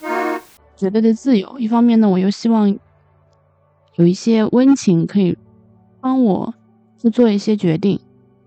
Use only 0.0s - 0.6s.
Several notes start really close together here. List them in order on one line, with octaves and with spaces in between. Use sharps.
D#4 F4 A#3 F#4